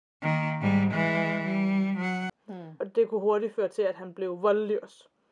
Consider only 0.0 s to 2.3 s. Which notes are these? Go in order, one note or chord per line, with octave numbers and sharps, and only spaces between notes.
D#3 A#3
G#2 G3
E3 G#3
G3
F#3 F#5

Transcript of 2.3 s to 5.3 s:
Hmm. og det kunne hurtigt føre til, at han blev voldelig også.